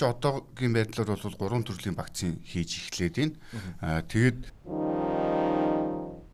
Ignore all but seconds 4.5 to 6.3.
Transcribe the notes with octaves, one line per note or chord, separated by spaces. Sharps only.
D#3 F3 G3 C#4 D#4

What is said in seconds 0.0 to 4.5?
одоогийн байдлаар бол гурван төрлийн вакцин хийж эхлээд байна. Аа тэгээд